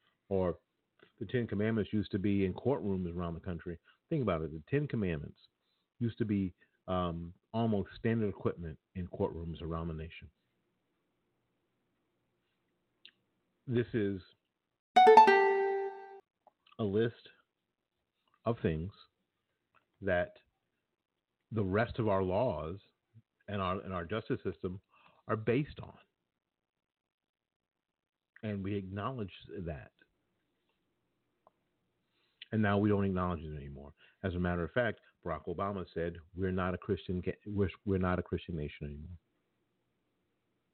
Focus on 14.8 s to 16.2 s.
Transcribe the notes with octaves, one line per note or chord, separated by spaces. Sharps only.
F#5
A4
A5
G4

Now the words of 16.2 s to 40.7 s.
a list of things that the rest of our laws and our and our justice system are based on. And we acknowledge that. And now we don't acknowledge it anymore. As a matter of fact, Barack Obama said we're not a Christian we're, we're not a Christian nation anymore.